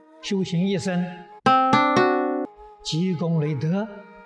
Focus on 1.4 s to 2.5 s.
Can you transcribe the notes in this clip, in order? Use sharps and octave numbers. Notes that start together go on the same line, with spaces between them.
C4
D4
F#4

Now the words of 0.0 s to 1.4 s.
修行一生，